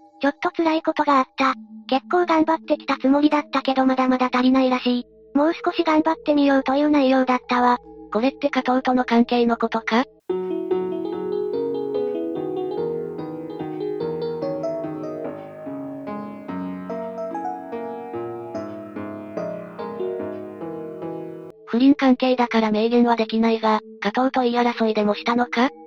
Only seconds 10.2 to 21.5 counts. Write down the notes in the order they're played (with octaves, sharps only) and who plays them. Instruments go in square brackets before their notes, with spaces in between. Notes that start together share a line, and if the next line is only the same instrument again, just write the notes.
[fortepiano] F#3 [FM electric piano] F#4
[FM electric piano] E4
[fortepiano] F#3 [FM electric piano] F#4
[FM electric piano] E4
G#4
[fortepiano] F#3 [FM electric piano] F#4
[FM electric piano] G#4
[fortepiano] C#3 [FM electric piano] A#4
[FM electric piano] G#4
[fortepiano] B3 [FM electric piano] G#4
[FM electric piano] E4
[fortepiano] D#3 [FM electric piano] F#4
[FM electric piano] F#4
G#4
[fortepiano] E2 [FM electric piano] A#4
[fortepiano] D#3 [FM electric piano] B4
[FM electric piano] G#4
[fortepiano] D#3 [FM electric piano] F#4
[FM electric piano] G#4
[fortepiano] E2 [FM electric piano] A#4
[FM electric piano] A#4
[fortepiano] D#3 [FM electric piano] C#5
[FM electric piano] E5
[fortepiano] D#3
[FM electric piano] D#5
[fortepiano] G#1
C#3
G#3
F#2
[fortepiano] A#3 [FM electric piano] E5
[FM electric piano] E5
[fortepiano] E4 [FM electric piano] G#5
[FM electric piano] F#5
[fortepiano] A#3
A#2
[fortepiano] G#2 [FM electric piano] E5
[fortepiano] G#2
[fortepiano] A#1 [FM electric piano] D#5
[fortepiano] G#3 [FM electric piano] A#4
[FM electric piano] F#4
[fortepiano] G#2
E3
E3